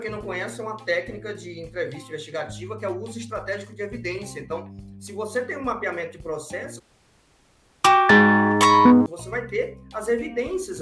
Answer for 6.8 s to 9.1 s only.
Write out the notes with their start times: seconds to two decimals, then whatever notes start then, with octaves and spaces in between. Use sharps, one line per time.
7.84 F#4 G4 D6
8.09 G#2 A6
8.61 A#5 B5 C#6
8.85 B3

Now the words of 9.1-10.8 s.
você vai ter as evidências